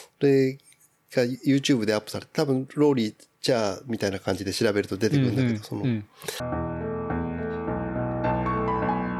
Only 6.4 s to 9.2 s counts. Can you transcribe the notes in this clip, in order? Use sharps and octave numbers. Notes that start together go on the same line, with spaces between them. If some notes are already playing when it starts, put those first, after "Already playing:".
Already playing: E2 B2
E2
A3
E2
A3
B1
B2
B1 A5
C#6
A3
B5
B1
G#5